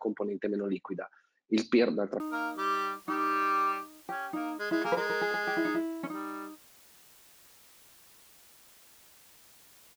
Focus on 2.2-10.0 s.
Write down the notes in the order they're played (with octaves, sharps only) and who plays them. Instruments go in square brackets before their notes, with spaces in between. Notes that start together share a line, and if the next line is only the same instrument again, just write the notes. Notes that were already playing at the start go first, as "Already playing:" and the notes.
Already playing: [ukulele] D#4
[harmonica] A#3 A#4
G3 G4
[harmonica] G3 G4 [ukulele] D#4
[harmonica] C#4 [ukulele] G4
[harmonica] A#3 [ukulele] D#4
[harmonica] G#3
[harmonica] G#3 [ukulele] E4
[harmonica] A#3 [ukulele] G#4
[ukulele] B4
[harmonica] G#3 [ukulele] A#4
[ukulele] A#4
G#4
G#4
G4
E4
D#4
E4
C#4
[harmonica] G3 [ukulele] D#4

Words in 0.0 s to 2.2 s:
componente meno liquida. Il PIR, d'altra